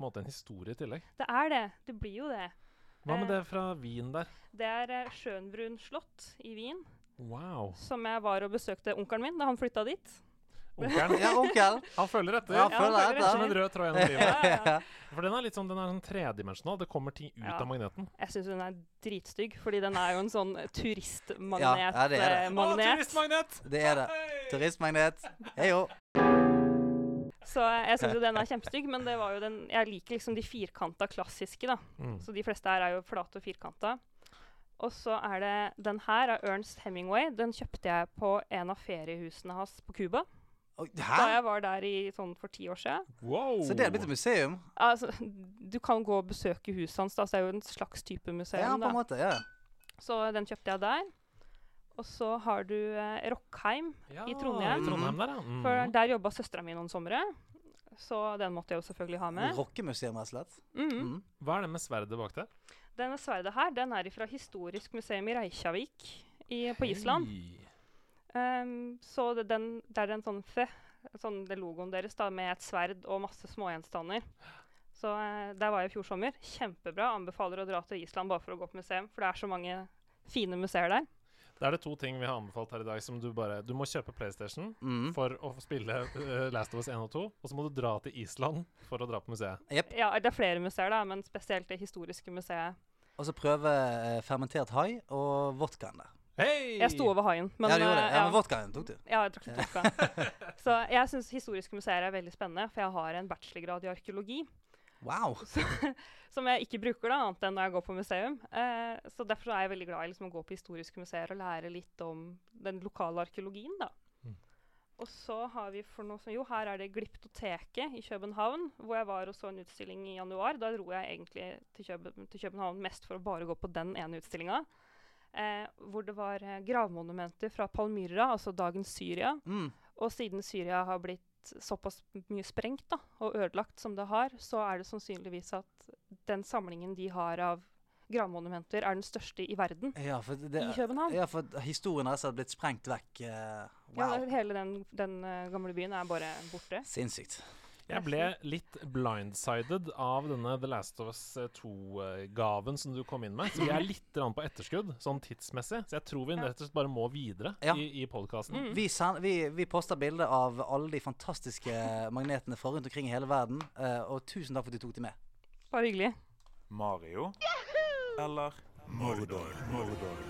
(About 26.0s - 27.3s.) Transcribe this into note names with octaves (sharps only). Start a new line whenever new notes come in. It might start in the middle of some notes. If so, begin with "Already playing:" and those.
E2 C#3 B3 G4 G#5